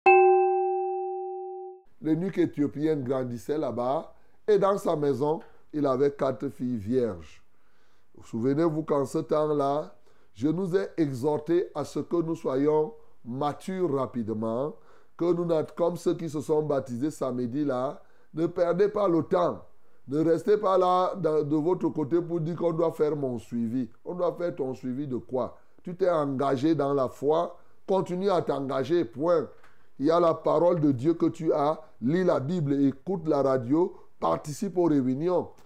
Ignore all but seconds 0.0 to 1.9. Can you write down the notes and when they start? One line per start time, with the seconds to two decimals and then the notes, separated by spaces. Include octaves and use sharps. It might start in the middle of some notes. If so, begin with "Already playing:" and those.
0.06 F#4 G5 E7